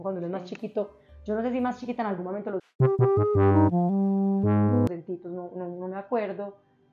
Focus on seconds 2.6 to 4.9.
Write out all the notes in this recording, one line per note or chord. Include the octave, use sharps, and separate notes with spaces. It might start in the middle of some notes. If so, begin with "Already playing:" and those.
C3 G4
B2 G4
G#2 G#4
G2 G4
D#4
F3
G3
G#2 G#3
B3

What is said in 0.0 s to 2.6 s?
cuando uno es más chiquito, yo no sé si más chiquita en algún momento lo